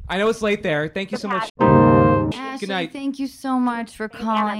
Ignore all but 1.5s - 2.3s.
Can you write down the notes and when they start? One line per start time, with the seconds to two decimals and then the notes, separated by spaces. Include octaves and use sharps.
1.61 D#2 G#2 C#3 G3 A#3 D#4 C5